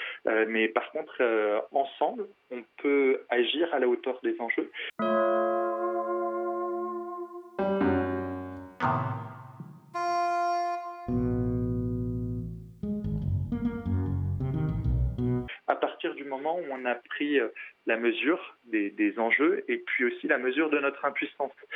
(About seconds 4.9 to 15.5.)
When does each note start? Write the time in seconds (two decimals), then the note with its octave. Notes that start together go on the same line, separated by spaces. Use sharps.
4.99 A3 F4 C#5
7.59 G3
7.81 F#2
8.80 A2 C3 D#3 A#3 B3
9.94 F4
11.08 A1 B2
12.83 G#3
13.04 G#1
13.22 F#1
13.52 A#3
13.65 A#3
13.86 F#2
14.06 F#1
14.40 C3
14.54 D#3
14.69 A1
14.84 B1
15.18 B2